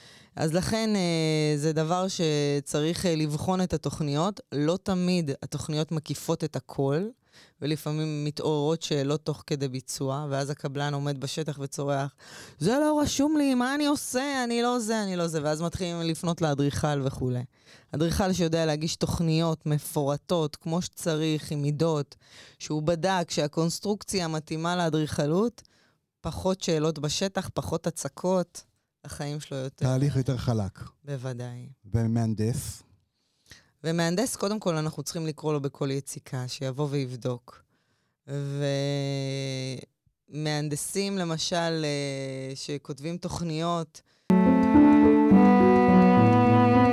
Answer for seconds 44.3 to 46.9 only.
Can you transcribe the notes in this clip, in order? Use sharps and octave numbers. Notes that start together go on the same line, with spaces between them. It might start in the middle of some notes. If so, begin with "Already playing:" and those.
Already playing: F#3 A3
C4
D4
A4
G3 B3
F#4
F#3
A2
A2
C4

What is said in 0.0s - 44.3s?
אז לכן אה, זה דבר שצריך אה, לבחון את התוכניות. לא תמיד התוכניות מקיפות את הכל, ולפעמים מתעוררות שאלות תוך כדי ביצוע, ואז הקבלן עומד בשטח וצורח, זה לא רשום לי, מה אני עושה? אני לא זה, אני לא זה, ואז מתחילים לפנות לאדריכל וכולי. אדריכל שיודע להגיש תוכניות מפורטות, כמו שצריך, עם מידות, שהוא בדק שהקונסטרוקציה מתאימה לאדריכלות, פחות שאלות בשטח, פחות הצקות. החיים שלו יותר... תהליך יותר חלק. בוודאי. ומהנדס? ומהנדס, קודם כל, אנחנו צריכים לקרוא לו בכל יציקה, שיבוא ויבדוק. ומהנדסים, למשל, אה, שכותבים תוכניות